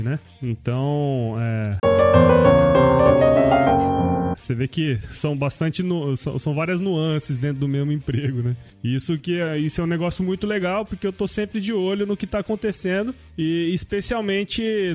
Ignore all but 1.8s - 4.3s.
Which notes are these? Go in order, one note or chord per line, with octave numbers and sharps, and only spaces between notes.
F#1 C#5
D5
E2 C5
B4
C#2 C#5
C3 C5
D5
D2 C#5
D#5
C#3 E5
F5
F#1 G5
F2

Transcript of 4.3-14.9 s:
você vê que são bastante nu são, são, várias nuances dentro do mesmo emprego, né? Isso que é, isso é um negócio muito legal porque eu tô sempre de olho no que tá acontecendo e especialmente